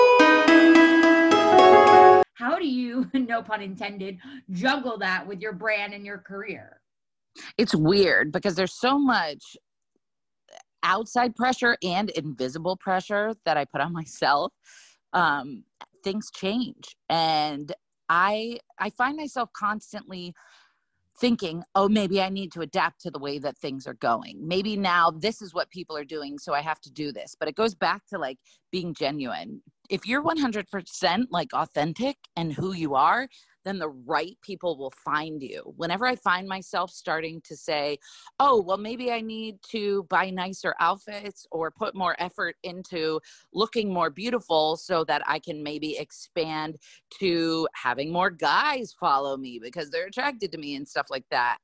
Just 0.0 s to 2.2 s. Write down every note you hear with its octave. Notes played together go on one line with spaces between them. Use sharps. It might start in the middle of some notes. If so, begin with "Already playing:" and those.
Already playing: G#4 B4
D#4
E4
E4
E4
G#4 E5
F#4
C#5
G#4
C#5
F#4